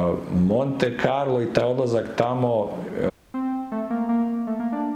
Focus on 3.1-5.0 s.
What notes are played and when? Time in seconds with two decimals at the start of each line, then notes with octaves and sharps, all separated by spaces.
3.34 C4
3.72 A3
3.90 A#3
4.09 A#3
4.47 A3
4.60 A#3
4.72 D4